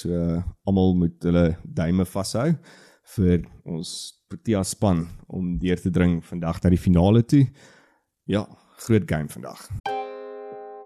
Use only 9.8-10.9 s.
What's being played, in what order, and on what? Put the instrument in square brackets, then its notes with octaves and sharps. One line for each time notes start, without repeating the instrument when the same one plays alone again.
[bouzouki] G#3 C4 [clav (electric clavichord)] G5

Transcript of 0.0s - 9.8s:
So uh, almal moet hulle duime vashou vir ons Protea span om deur te dring vandag na die finale toe. Ja, groot game vandag.